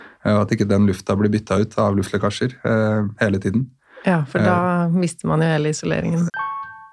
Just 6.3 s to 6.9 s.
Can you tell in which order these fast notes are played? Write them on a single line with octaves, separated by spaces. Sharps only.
G6 A5 C#6